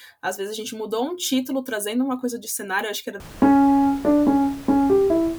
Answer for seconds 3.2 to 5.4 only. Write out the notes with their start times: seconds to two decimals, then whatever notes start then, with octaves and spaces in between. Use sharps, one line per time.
3.42 C#4
4.05 D4
4.27 C#4
4.68 C#4
4.90 G4
5.10 E4